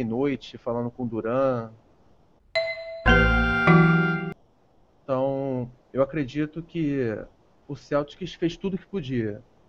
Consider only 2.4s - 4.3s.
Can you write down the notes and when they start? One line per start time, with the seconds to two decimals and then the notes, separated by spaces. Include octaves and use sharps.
2.55 E5
3.06 A1 E3 A#3 G4 B4 F5
3.67 E3 F#3 F#4 F#5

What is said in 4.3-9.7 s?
Então, eu acredito que o Celtics fez tudo o que podia,